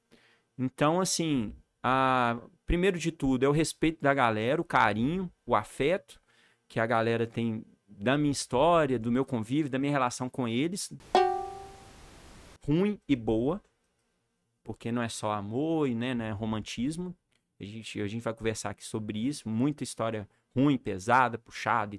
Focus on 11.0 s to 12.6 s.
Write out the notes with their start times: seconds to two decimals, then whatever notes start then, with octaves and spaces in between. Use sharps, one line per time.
11.15 F#4 G4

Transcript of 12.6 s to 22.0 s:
ruim e boa, porque não é só amor e né, é romantismo. A gente, a gente vai conversar aqui sobre isso, muita história ruim, pesada, puxada e